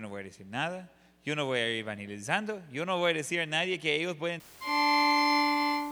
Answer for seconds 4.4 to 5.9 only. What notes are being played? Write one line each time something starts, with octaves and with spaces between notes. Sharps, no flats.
D4 C6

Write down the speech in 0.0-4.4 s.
no voy a decir nada, yo no voy a ir evangelizando, yo no voy a decir a nadie que ellos pueden